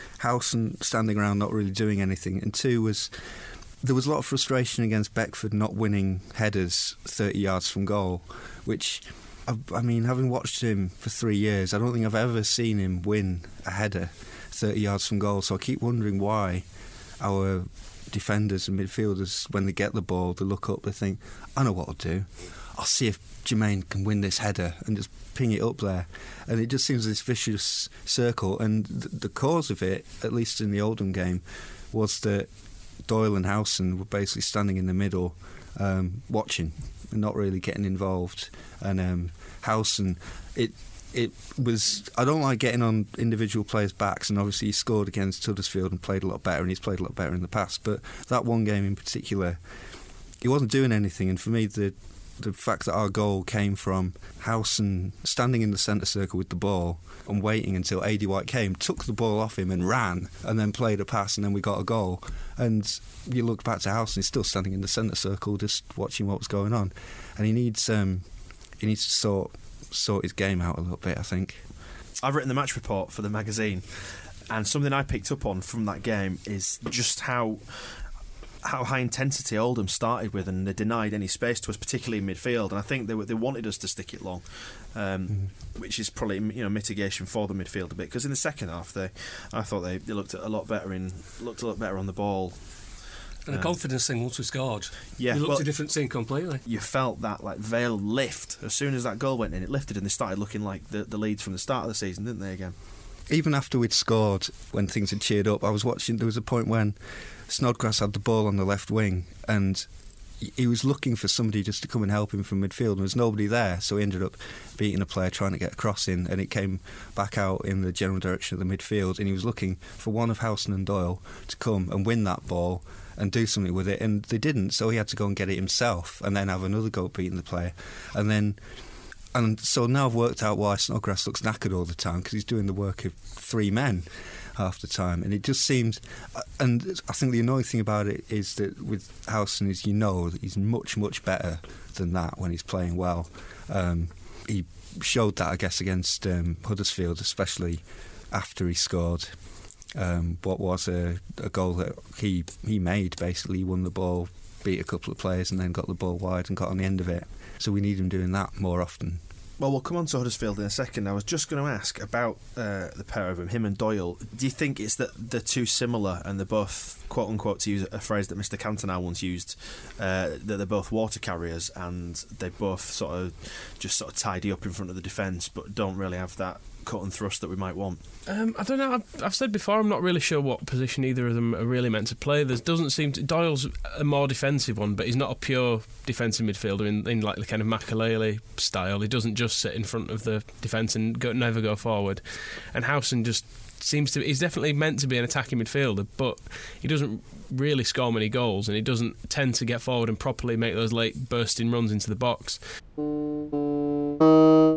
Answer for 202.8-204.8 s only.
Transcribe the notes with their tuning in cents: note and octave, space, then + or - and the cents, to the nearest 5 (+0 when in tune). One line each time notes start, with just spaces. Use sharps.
D3 +25
D3 -20
D#3 +25